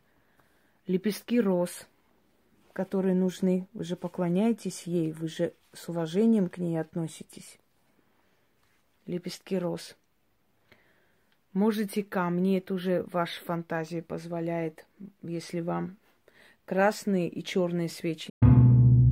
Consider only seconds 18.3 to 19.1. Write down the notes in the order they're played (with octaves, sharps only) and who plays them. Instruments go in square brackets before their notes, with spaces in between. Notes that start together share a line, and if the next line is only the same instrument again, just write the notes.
[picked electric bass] C#2 B2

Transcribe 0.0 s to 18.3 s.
Лепестки роз, которые нужны. Вы же поклоняетесь ей, вы же с уважением к ней относитесь. Лепестки роз. Можете камни, это уже ваша фантазия позволяет, если вам красные и черные свечи.